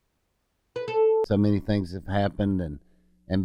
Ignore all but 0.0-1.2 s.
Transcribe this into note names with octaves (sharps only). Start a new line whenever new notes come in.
B4
A4